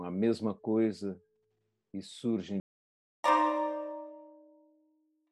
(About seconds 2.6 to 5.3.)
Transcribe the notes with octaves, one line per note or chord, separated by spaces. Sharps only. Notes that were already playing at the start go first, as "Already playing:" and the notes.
D#4 C5 D5 A#5